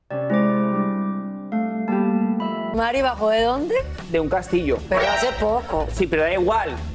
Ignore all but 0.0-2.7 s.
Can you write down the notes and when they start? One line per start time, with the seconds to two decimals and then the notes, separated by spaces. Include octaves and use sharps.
0.11 C3 C#4 D5
0.30 G#3 C4 E4 C5 D6
0.72 G3 D4
1.52 A3 F5
1.88 G3 A#3 B3 G4 A5
2.40 F2 E5 B5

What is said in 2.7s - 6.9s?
Mari, bajó de dónde? De un castillo. Pero hace poco. Sí, pero da igual.